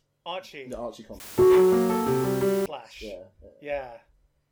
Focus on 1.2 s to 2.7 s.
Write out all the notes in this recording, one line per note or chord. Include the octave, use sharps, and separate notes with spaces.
F#4 A4
F#3
A#3
A4
C3
G3
G3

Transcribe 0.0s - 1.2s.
Archie, the Archie comics.